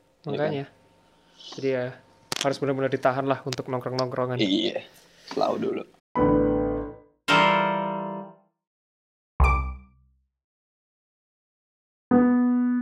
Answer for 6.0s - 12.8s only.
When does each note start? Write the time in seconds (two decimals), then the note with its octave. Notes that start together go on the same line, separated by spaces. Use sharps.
6.15 A1 D3 B3 B5
7.28 E3 G3 F4 A4 A#4 C5
9.40 C2 D6
12.11 B3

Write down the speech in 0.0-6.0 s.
Makanya. Jadi ya harus benar-benar ditahan lah untuk nongkrong-nongkrongan. Iya. Selalu dulu.